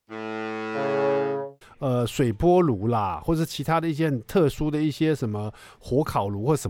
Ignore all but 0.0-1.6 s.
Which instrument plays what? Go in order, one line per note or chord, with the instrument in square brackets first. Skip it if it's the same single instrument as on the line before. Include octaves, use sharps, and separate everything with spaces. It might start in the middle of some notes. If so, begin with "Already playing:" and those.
[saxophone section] A2
[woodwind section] C#3